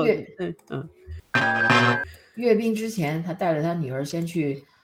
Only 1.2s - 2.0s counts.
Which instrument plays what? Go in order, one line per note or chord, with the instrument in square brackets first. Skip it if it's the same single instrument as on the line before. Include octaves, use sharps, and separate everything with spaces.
[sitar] A#2 [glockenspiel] G6
[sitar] A2 [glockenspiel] G#6
[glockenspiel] G6
[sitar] A#2
[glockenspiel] G6